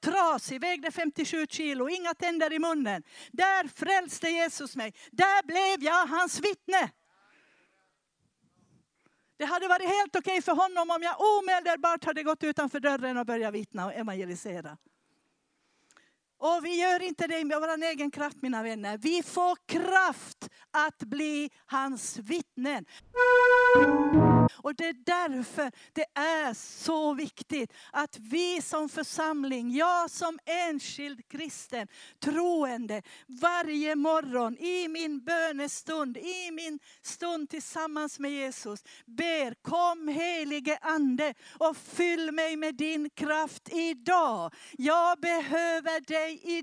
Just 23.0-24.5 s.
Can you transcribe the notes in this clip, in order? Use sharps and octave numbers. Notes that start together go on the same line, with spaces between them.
B4
C#4 D4
E2 A#2 E3 D#4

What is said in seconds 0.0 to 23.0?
trasig, vägde 57 kilo, inga tänder i munnen. Där frälste Jesus mig. Där blev jag hans vittne. Det hade varit helt okej okay för honom om jag omedelbart hade gått utanför dörren och börjat vittna och evangelisera. Och vi gör inte det med vår egen kraft mina vänner. Vi får kraft att bli hans vittnen.